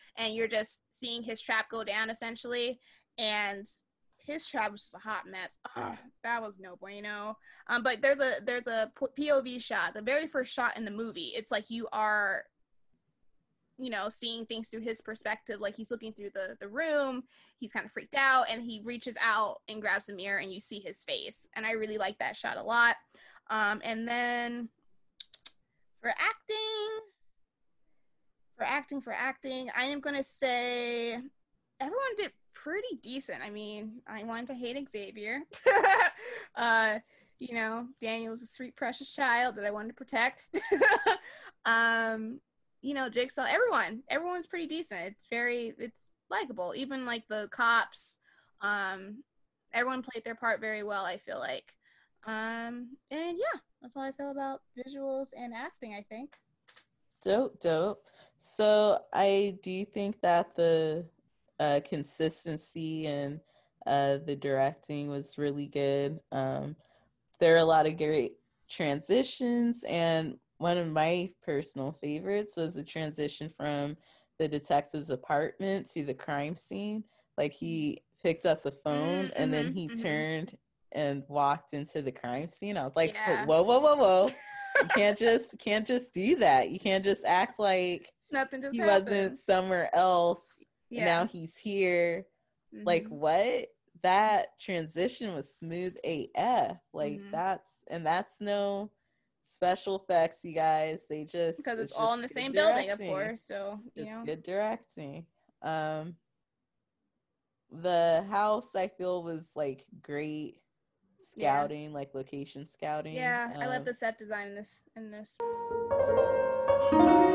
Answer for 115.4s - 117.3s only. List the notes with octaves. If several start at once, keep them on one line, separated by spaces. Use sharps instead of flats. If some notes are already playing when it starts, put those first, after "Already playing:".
Already playing: A#4
A#4
C#5
C5
A#4
C5
C#5
D#4
F4
F#4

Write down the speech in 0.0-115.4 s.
And you're just seeing his trap go down essentially, and his trap was just a hot mess. Ugh, that was no bueno. Um, but there's a there's a POV shot, the very first shot in the movie. It's like you are, you know, seeing things through his perspective. Like he's looking through the the room, he's kind of freaked out, and he reaches out and grabs a mirror, and you see his face. And I really like that shot a lot. Um, and then for acting, for acting, for acting, I am gonna say everyone did pretty decent. I mean, I wanted to hate Xavier. uh, you know, Daniel's a sweet, precious child that I wanted to protect. um, you know, Jigsaw, everyone, everyone's pretty decent. It's very, it's likable. Even like the cops, um, everyone played their part very well. I feel like, um, and yeah, that's all I feel about visuals and acting. I think. Dope, dope. So I do think that the uh, consistency and uh, the directing was really good. Um, there are a lot of great transitions and one of my personal favorites was the transition from the detective's apartment to the crime scene like he picked up the phone Mm, and then mhm, he mhm. turned and walked into the crime scene i was like Yeah. whoa whoa whoa whoa you can't just can't just do that you can't just act like Nothing just he happened. wasn't somewhere else Yeah. now he's here like Mhm. what that transition was smooth af like Mhm. that's and that's no special effects you guys they just because it's, all in the same building, of course. So you it's know, good directing um the house i feel was like great scouting like location scouting yeah, I love Um, the set design in this in this